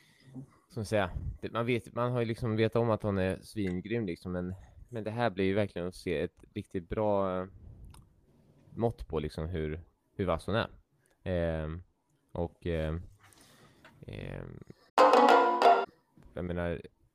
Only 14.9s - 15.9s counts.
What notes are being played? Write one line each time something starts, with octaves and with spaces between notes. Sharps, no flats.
D3 G#3 C5
B3 C#4
A#3 F4 B4
G3 A#3 F5